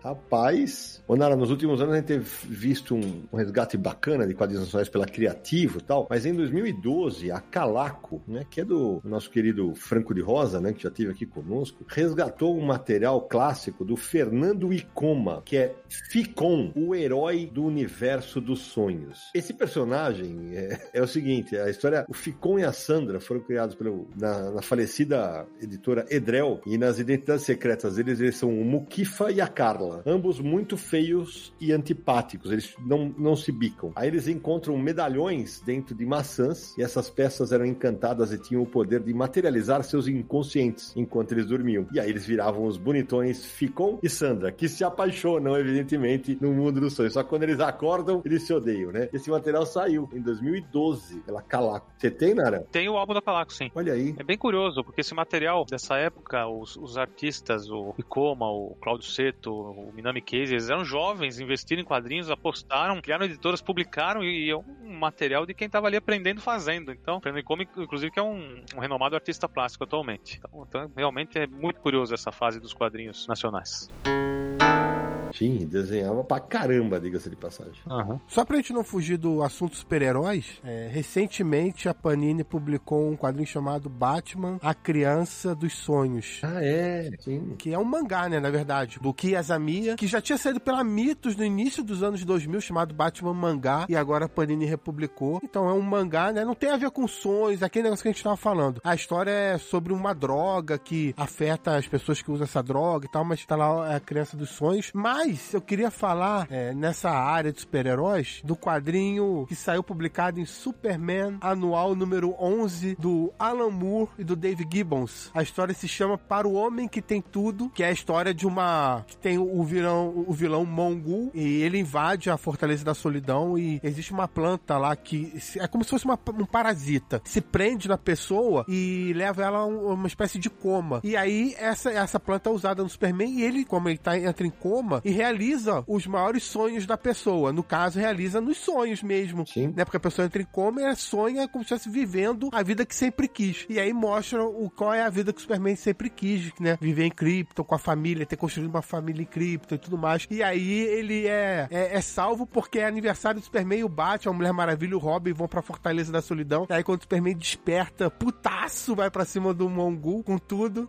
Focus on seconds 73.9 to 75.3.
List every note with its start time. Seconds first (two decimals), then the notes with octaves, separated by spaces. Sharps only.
74.05 C#3
74.60 D#3 B3 C4 D4 E4 A4